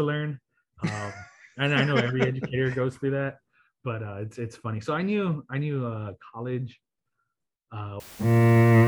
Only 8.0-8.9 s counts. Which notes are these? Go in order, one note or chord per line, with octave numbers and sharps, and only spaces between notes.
A#2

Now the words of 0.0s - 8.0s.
learn. Um, and I know every educator goes through that, but uh, it's it's funny. So I knew I knew uh, college uh,